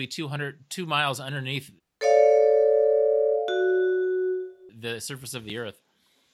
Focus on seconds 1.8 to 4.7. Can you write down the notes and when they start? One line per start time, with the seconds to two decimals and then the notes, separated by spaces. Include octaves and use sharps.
2.01 A4 C#5 D5 F5
3.48 F#4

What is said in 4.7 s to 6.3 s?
the surface of the Earth?